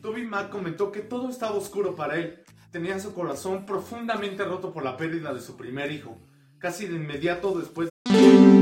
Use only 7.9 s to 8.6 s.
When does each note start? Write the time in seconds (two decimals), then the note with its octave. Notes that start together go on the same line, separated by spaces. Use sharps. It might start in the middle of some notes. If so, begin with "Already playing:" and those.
8.06 B3
8.10 G3
8.14 A4
8.18 C4
8.22 G4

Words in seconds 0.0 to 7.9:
Toby Mac comentó que todo estaba oscuro para él. Tenía su corazón profundamente roto por la pérdida de su primer hijo. Casi de inmediato después